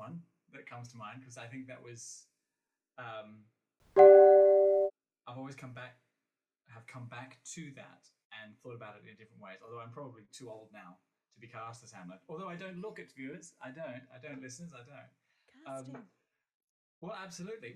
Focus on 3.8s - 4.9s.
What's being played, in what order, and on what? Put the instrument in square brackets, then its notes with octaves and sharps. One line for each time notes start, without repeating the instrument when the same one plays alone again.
[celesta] G4 D5 F#5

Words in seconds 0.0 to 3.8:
one that comes to mind because I think that was um,